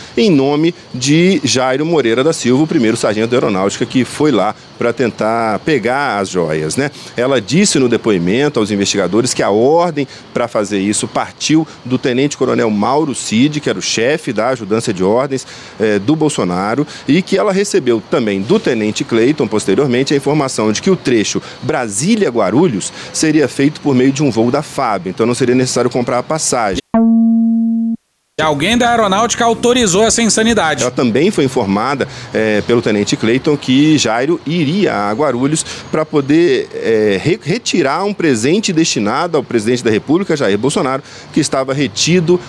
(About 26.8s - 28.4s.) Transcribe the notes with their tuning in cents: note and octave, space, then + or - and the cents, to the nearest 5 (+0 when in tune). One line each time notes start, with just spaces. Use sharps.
A#3 -40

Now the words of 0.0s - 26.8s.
em nome de Jairo Moreira da Silva, o primeiro sargento da aeronáutica que foi lá para tentar pegar as joias, né? Ela disse no depoimento aos investigadores que a ordem para fazer isso partiu do tenente-coronel Mauro Cid, que era o chefe da ajudança de ordens eh, do Bolsonaro, e que ela recebeu também do tenente Clayton, posteriormente, a informação de que o trecho Brasília-Guarulhos seria feito por meio de um voo da FAB, então não seria necessário comprar a passagem.